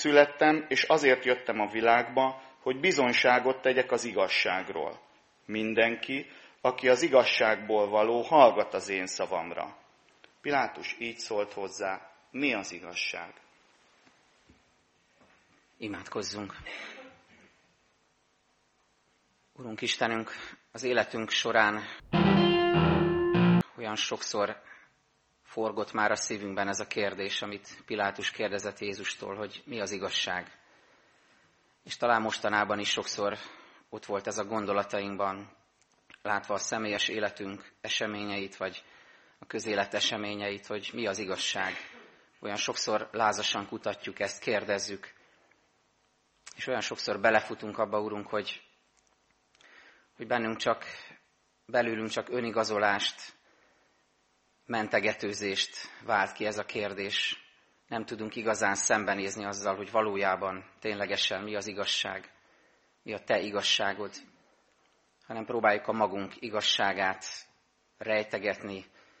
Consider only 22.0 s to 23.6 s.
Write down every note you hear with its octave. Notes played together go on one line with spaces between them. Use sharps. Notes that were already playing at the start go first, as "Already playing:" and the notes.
E2 E3 G3 F4
G4
F4
E2 E3 G3
A#2 F3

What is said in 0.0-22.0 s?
születtem, és azért jöttem a világba, hogy bizonyságot tegyek az igazságról. Mindenki, aki az igazságból való, hallgat az én szavamra. Pilátus így szólt hozzá, mi az igazság? Imádkozzunk. Urunk Istenünk, az életünk során